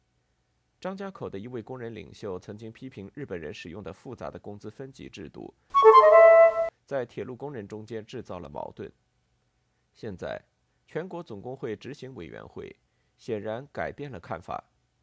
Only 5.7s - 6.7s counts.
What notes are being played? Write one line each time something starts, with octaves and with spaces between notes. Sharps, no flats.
C#6
A4
C6
D#5
E5